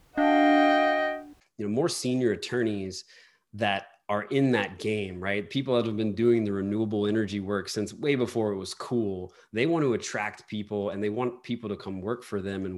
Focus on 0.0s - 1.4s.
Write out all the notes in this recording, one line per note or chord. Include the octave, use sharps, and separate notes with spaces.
D4 F#4 D#5 F5 G5